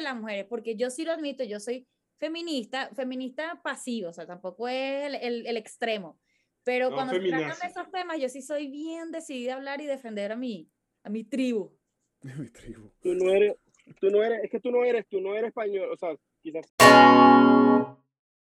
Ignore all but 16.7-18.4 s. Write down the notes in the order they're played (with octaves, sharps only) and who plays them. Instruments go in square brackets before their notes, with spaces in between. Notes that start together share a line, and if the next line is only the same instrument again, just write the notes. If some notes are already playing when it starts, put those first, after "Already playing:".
[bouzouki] B2 G#3 C4 C#4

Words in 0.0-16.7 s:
y las mujeres, porque yo sí lo admito, yo soy feminista, feminista pasivo, o sea, tampoco es el, el, extremo, pero cuando se tratan de esos temas, yo sí soy bien decidida a hablar y defender a mi, a mi tribu. mi tribu. Tú no eres, tú no eres, es que tú no eres, tú no eres español, o sea, quizás